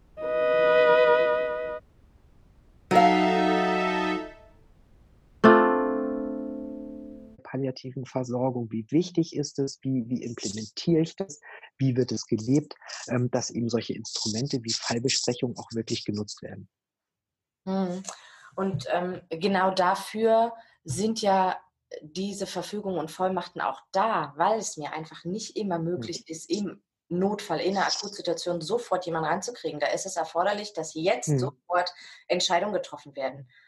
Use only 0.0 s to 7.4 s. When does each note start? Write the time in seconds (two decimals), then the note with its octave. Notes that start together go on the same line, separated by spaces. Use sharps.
0.22 B4 D#5
2.91 F#3 D#4 A4 E5 F5
5.44 A3 C4 D4 F4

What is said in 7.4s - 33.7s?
palliativen Versorgung? Wie wichtig ist es? Wie, wie implementiere ich das? Wie wird es gelebt? Ähm, dass eben solche Instrumente wie Fallbesprechung auch wirklich genutzt werden. Hm. Und ähm, genau dafür sind ja diese Verfügungen und Vollmachten auch da, weil es mir einfach nicht immer möglich hm. ist, im Notfall, in einer Akutsituation sofort jemanden ranzukriegen. Da ist es erforderlich, dass jetzt mhm. sofort Entscheidungen getroffen werden.